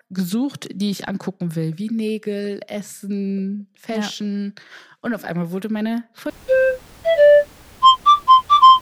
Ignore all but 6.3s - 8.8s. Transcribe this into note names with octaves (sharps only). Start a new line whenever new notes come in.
C5
E5
D5
C6
D6
C6
D6
C6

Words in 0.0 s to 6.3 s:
gesucht, die ich angucken will, wie Nägel, Essen, Fashion. Und auf einmal wurde meine For